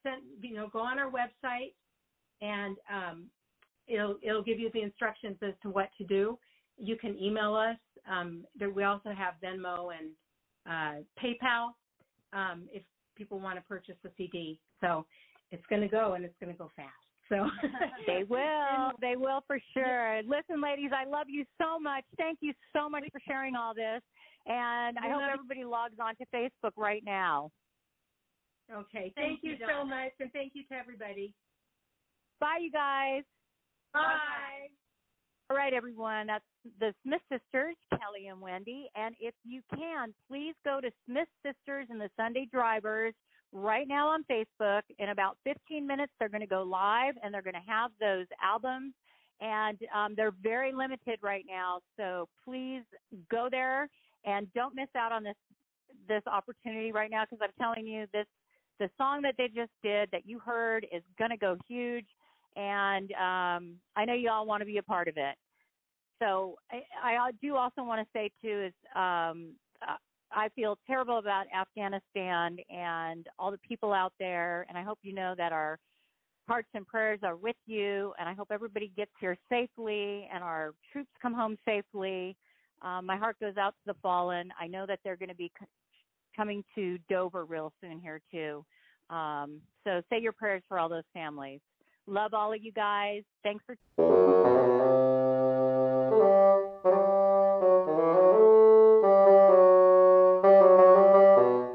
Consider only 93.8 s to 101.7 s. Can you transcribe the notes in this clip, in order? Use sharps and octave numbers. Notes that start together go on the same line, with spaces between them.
E2
F#2
F#2
B2
C3
B2
C3
A3
G3
F#3
G3
F#3
D#3
E3
F#3
A3
G3
G3
F#3
G3
F#3
F#3
G3
G3
B2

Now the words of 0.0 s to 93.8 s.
send you know go on our website, and um, it'll it'll give you the instructions as to what to do. You can email us. Um, there, we also have Venmo and uh, PayPal um, if people want to purchase the CD. So it's going to go and it's going to go fast. So They will. They will for sure. Listen, ladies, I love you so much. Thank you so much for sharing all this. And I hope everybody logs on to Facebook right now. Okay. Thank, Thank you, you, so much, and thank you to everybody. Bye, you guys. Bye. All right, everyone. That's the Smith Sisters, Kelli and Wendi. And if you can, please go to Smith Sisters and the Sunday Drivers right now on Facebook. In about 15 minutes, they're going to go live and they're going to have those albums. And um, they're very limited right now. So please go there and don't miss out on this this opportunity right now because I'm telling you this the song that they just did that you heard is going to go huge and um, I know you all want to be a part of it. So I, I do also want to say too is um, uh, I feel terrible about Afghanistan and all the people out there, and I hope you know that our hearts and prayers are with you, and I hope everybody gets here safely and our troops come home safely. Um, my heart goes out to the fallen. I know that they're going to be c- coming to Dover real soon here too. Um, so say your prayers for all those families. Love all of you guys. Thanks for